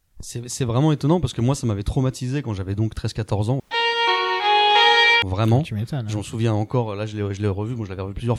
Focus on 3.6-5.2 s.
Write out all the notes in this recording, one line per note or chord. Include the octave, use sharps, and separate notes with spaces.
A#4
F#4
G#4
A#4